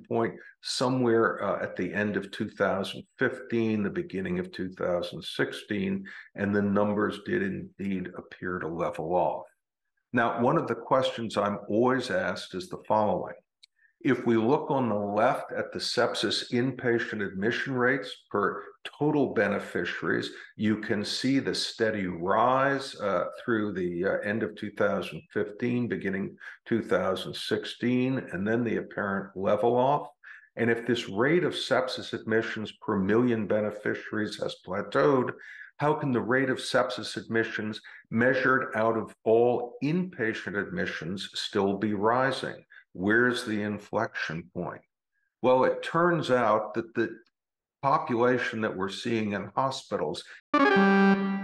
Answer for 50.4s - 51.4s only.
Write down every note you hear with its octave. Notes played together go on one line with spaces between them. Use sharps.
D4
C#4
G#4
G4
G3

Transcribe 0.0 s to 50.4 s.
point somewhere uh, at the end of 2015, the beginning of 2016, and the numbers did indeed appear to level off. Now, one of the questions I'm always asked is the following if we look on the left at the sepsis inpatient admission rates per total beneficiaries, you can see the steady rise uh, through the uh, end of 2015, beginning 2016, and then the apparent level off. And if this rate of sepsis admissions per million beneficiaries has plateaued, how can the rate of sepsis admissions measured out of all inpatient admissions still be rising? Where's the inflection point? Well, it turns out that the population that we're seeing in hospitals